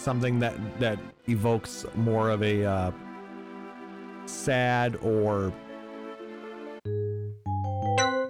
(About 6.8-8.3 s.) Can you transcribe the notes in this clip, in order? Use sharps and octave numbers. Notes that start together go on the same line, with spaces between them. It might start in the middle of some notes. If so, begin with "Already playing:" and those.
G#2 G#4
G2 G#5
C5 G5
G#2 B4 G5
C4 C6 F#6 B6